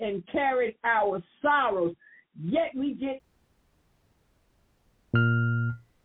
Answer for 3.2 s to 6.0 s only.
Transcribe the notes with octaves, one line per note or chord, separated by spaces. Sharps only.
A#2 F6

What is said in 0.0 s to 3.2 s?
and carried our sorrows. Yet we did